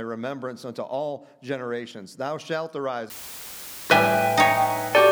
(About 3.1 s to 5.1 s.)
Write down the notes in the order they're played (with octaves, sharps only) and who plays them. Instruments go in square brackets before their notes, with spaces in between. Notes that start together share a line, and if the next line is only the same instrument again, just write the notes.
[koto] A2 G3 [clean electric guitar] B4 E5 G#5 [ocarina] G5
[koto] D#4 C#5
[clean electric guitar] F#4 G4 A4 [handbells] D5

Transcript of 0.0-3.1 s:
remembrance unto all generations. Thou shalt arise